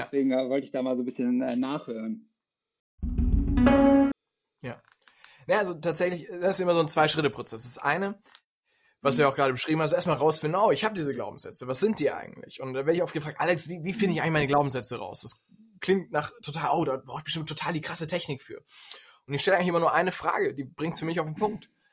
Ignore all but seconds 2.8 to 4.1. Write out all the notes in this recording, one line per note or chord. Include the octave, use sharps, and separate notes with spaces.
B3
B3
C#4
C#4
B3
C#4